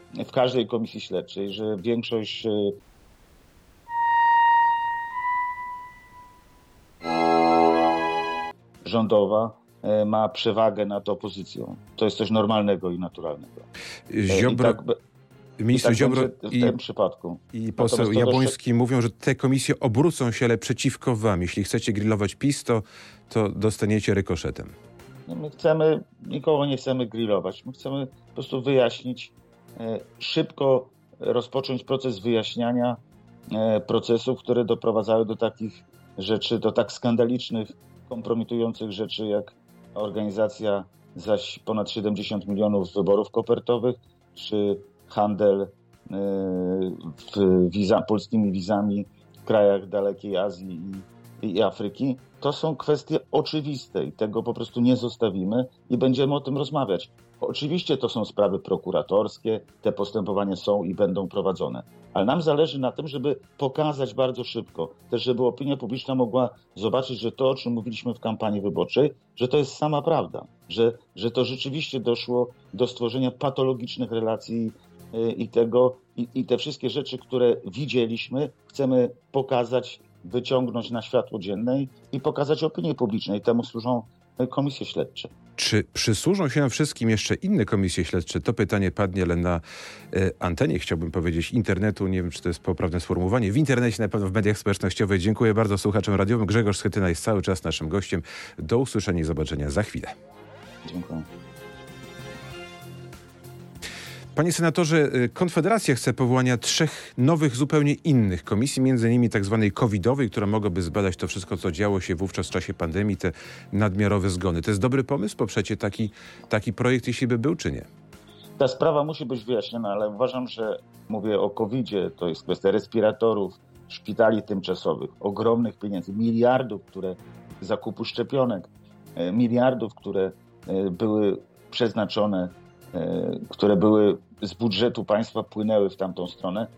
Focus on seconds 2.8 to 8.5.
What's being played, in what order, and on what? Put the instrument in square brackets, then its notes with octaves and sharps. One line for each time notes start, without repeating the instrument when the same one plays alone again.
[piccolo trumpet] A#5
B5
[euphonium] E2 [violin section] G#4 E6 C7
[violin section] G#5 B5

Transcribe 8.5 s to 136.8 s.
rządowa E, ma przewagę nad opozycją. To jest coś normalnego i naturalnego. E, Ziobro... I tak, Minister tak Ziobro w i, tym przypadku. i poseł Jabłoński mówią, że te komisje obrócą się, ale przeciwko wam. Jeśli chcecie grillować PiS, to, to dostaniecie rykoszetem. No my chcemy, nikogo nie chcemy grillować. My chcemy po prostu wyjaśnić, e, szybko rozpocząć proces wyjaśniania e, procesów, które doprowadzały do takich rzeczy, do tak skandalicznych, kompromitujących rzeczy, jak organizacja zaś ponad 70 milionów wyborów kopertowych, czy handel e, w wiza, polskimi wizami w krajach dalekiej Azji i, i Afryki, to są kwestie oczywiste i tego po prostu nie zostawimy i będziemy o tym rozmawiać. Oczywiście to są sprawy prokuratorskie, te postępowania są i będą prowadzone, ale nam zależy na tym, żeby pokazać bardzo szybko, też żeby opinia publiczna mogła zobaczyć, że to, o czym mówiliśmy w kampanii wyborczej, że to jest sama prawda, że, że to rzeczywiście doszło do stworzenia patologicznych relacji y, i tego, i, i te wszystkie rzeczy, które widzieliśmy, chcemy pokazać, wyciągnąć na światło dzienne i pokazać opinii publicznej. Temu służą komisje śledcze. Czy przysłużą się nam wszystkim jeszcze inne komisje śledcze? To pytanie padnie, ale na e, antenie, chciałbym powiedzieć, internetu. Nie wiem, czy to jest poprawne sformułowanie. W internecie, na pewno w mediach społecznościowych. Dziękuję bardzo słuchaczom radiowym. Grzegorz Schetyna jest cały czas naszym gościem. Do usłyszenia i zobaczenia za chwilę. Dziękuję. Panie senatorze, y, Konfederacja chce powołania trzech nowych, zupełnie innych komisji, między innymi tak zwanej covidowej, która mogłaby zbadać to wszystko, co działo się wówczas w czasie pandemii, te nadmiarowe zgony. To jest dobry pomysł? Poprzecie taki, taki projekt, jeśli by był, czy nie? Ta sprawa musi być wyjaśniona, ale uważam, że mówię o COVID-zie, to jest kwestia respiratorów, szpitali tymczasowych, ogromnych pieniędzy, miliardów, które zakupu szczepionek, e, miliardów, które e, były przeznaczone które były z budżetu państwa płynęły w tamtą stronę.